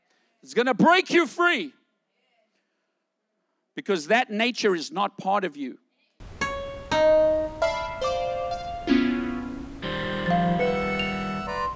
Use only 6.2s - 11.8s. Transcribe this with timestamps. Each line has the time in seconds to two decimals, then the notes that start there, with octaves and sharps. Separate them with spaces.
6.41 C#5
6.91 D#4
7.62 D5 E5 A5 B5 F6 C7
8.01 C5 D5 F5 D6
8.51 F5
8.87 B3 C#4 E4 F4
9.83 D#3 G3 C5
10.26 F3 F5 A6
10.59 B4 E5 F#5 E6 C#7
10.99 F7
11.47 B4 D5 A#5 C6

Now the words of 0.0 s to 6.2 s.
It's going to break you free because that nature is not part of you.